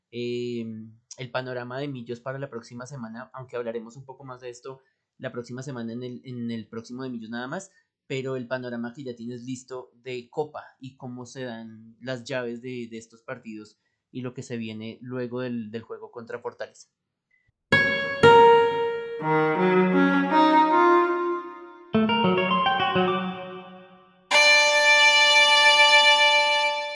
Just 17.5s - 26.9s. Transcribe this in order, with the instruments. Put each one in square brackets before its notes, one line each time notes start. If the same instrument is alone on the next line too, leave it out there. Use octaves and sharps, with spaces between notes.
[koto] C#5
A#4
[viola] D#3
F#3
C#4
D#4
F4
[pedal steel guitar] A3
A#4
F#3
C#5
C6
G5
F#4
F#3
D6
[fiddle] D5 A5